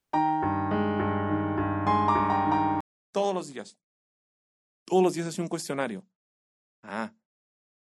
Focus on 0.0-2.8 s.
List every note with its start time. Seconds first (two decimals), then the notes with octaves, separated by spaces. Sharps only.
0.13 D#3 G5 A#5
0.42 G2
0.71 G#3
0.99 G2
1.29 D#3
1.57 G2
1.87 G#3 G#5 C6
2.08 A#5 D6
2.15 G2
2.30 G5 A#5
2.45 D#3
2.51 G5 A#5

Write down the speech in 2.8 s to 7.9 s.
Todos los días. Todos los días hacía un cuestionario. Ah.